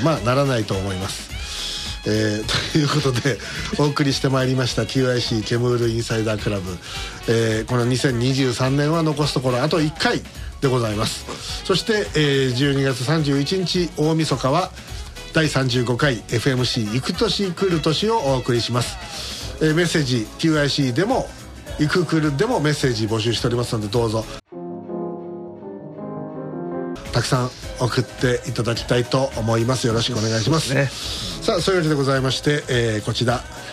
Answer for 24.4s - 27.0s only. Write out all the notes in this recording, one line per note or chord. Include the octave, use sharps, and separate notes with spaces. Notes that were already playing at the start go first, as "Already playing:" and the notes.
F3 C4
G#2
F3 G#3 B3
F3
G#3 B3
G#2
G3 D4 G4
D#3
G#3 C4
D#3
G3 C4
F3
C4 G4